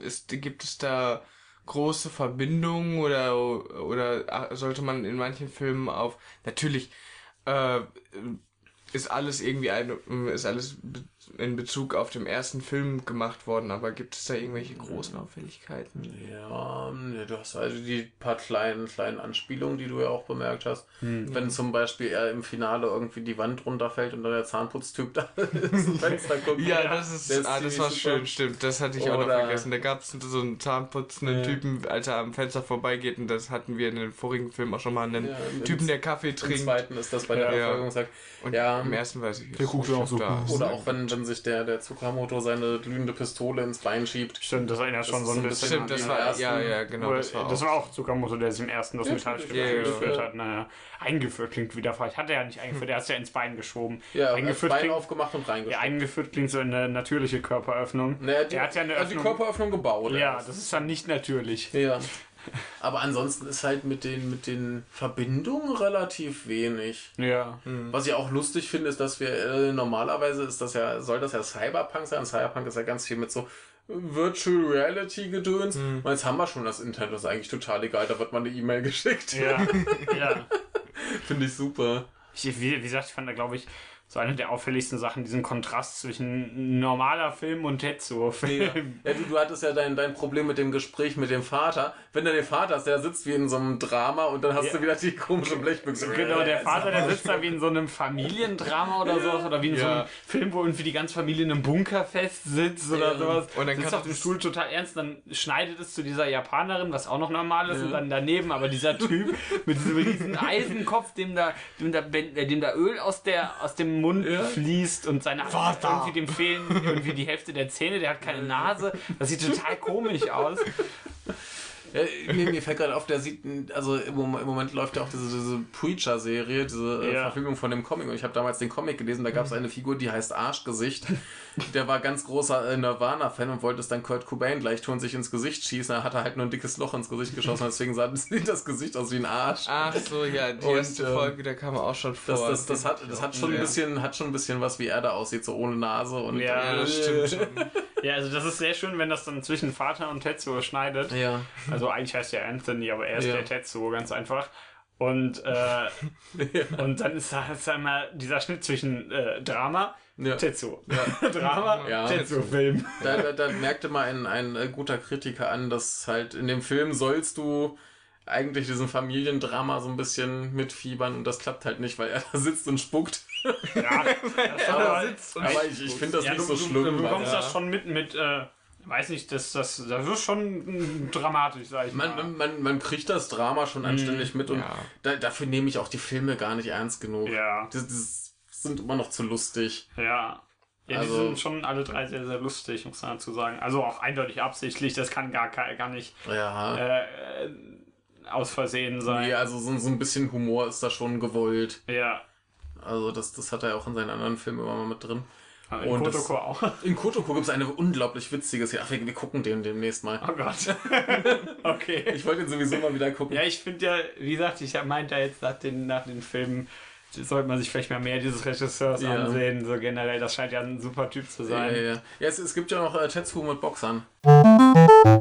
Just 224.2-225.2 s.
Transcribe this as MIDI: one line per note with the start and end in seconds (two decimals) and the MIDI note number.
224.26 224.39 50
224.44 224.55 57
224.58 224.71 60
224.74 224.86 52
224.88 225.00 69
225.04 225.15 45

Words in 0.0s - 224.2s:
Ist, gibt es da große Verbindungen oder, oder sollte man in manchen Filmen auf, natürlich, äh, ist alles irgendwie ein, ist alles in Bezug auf den ersten Film gemacht worden, aber gibt es da irgendwelche großen Auffälligkeiten? Ja, du hast also die paar kleinen, kleinen Anspielungen, die du ja auch bemerkt hast. Hm. Wenn zum Beispiel er im Finale irgendwie die Wand runterfällt und dann der Zahnputztyp da ins Fenster guckt. Ja, das ist, ist ah, das war super. schön, stimmt. Das hatte ich auch noch Oder- vergessen. Da gab es so einen zahnputzenden Ja. Typen, als er am Fenster vorbeigeht und das hatten wir in den vorigen Filmen auch schon mal einen Ja, im- Typen, der Kaffee Im trinkt. zweiten ist das bei der Ja. Verfolgung sagt. Und Ja, im ersten weiß ich Der guckt auch so da. cool. oder auch wenn, wenn sich der, der Tsukamoto seine glühende Pistole ins Bein schiebt. Stimmt, das erinnert schon so ein bisschen. Stimmt, das war, ersten- ja, ja, genau, das war das auch. war auch Zuckermutter, der es im ersten das Ja, Metallstück ja, eingeführt ja. hat. Naja, eingeführt klingt wieder falsch. Hat er ja nicht eingeführt, er hat es ja ins Bein geschoben. Ja, das eingeführt Bein klingt, aufgemacht und ja, reingesteckt. eingeführt klingt so eine natürliche Körperöffnung. Die, er hat ja eine also die Öffnung. Körperöffnung gebaut. ja, das ist dann nicht natürlich. Ja. Aber ansonsten ist halt mit den, mit den Verbindungen relativ wenig. Ja. Was ich auch lustig finde, ist, dass wir äh, normalerweise ist das ja, soll das ja Cyberpunk sein. Cyberpunk ist ja ganz viel mit so Virtual Reality Gedöns. Und jetzt haben wir schon das Internet, das ist eigentlich total egal, da wird mal eine E-Mail geschickt. Ja, ja. Finde ich super. Ich, wie, wie gesagt, ich fand da, glaube ich, so eine der auffälligsten Sachen, diesen Kontrast zwischen normaler Film und Tetsuo-Film. Ja, du, du hattest ja dein, dein Problem mit dem Gespräch mit dem Vater. Wenn du den Vater hast, der sitzt wie in so einem Drama und dann hast Ja. du wieder die komische Blechbüchse. Genau, der Vater, der sitzt da wie in so einem Familiendrama oder sowas oder wie in so Ja. einem Film, wo irgendwie die ganze Familie in einem Bunker fest sitzt oder Ja. sowas. Und dann sitzt auf dem Stuhl total ernst, dann schneidet es zu dieser Japanerin, was auch noch normal ist, und dann daneben aber dieser Typ mit diesem riesen Eisenkopf, dem da, dem da, äh, dem da Öl aus der, aus dem Mund fließt und seine irgendwie dem fehlen irgendwie die Hälfte der Zähne, der hat keine Nase. Das sieht total komisch aus. Ja, mir, mir fällt gerade auf, der sieht, also im Moment, im Moment läuft ja auch diese, diese Preacher-Serie, diese äh, Ja. Verfilmung von dem Comic. Und ich habe damals den Comic gelesen, da gab es eine Figur, die heißt Arschgesicht. Der war ganz großer äh, Nirvana-Fan und wollte es dann Kurt Cobain gleich tun, sich ins Gesicht schießen. Da hat er halt nur ein dickes Loch ins Gesicht geschossen, deswegen sah sieht das Gesicht aus wie ein Arsch. Ach so, ja, die Und, erste ähm, Folge, da kam er auch schon vor. Das, das, das hat, das hat schon ein Ja. bisschen, hat schon ein bisschen was, wie er da aussieht, so ohne Nase und. Ja, das stimmt schon. Ja, also das ist sehr schön, wenn das dann zwischen Vater und Tetsuo schneidet. Ja. Also eigentlich heißt er Anthony, aber er ist Ja. der Tetsuo, ganz einfach. Und, äh, und dann ist da ist einmal dieser Schnitt zwischen äh, Drama, Ja. Tetsuo. Drama, Ja. Tetsuo-Film. Da, da, da merkte mal ein, ein äh, guter Kritiker an, dass halt in dem Film sollst du eigentlich diesem Familiendrama so ein bisschen mitfiebern und das klappt halt nicht, weil er da sitzt und spuckt. Ja, aber, sitzt und Aber ich, ich finde das ja, nicht du, so du, schlimm. du bekommst weil- das schon mit, mit äh, weiß nicht, das, das, das wird schon mm, dramatisch, sag ich mal. man, man, man, man kriegt das Drama schon anständig mit und ja. da, dafür nehme ich auch die Filme gar nicht ernst genug. Ja. Die, die sind immer noch zu lustig. Ja. Ja, Also- die sind schon alle drei sehr, sehr lustig, muss man dazu sagen. Also auch eindeutig absichtlich, das kann gar, gar nicht Ja. äh, aus Versehen sein. Nee, also so, so ein bisschen Humor ist da schon gewollt. Ja. Also das, das hat er auch in seinen anderen Filmen immer mal mit drin. In Und das- Kotoko auch. In Kotoko gibt es eine unglaublich witzige Szene. Ach, wir, wir gucken den demnächst mal. Oh Gott. okay. Ich wollte ihn sowieso mal wieder gucken. Ja, ich finde ja, wie gesagt, ich meinte ja jetzt nach den, nach den Filmen, sollte man sich vielleicht mal mehr dieses Regisseurs Ja. ansehen, so generell. Das scheint ja ein super Typ zu ja, sein. ja, ja. ja es, es gibt ja noch äh, Tetsuo mit Boxern.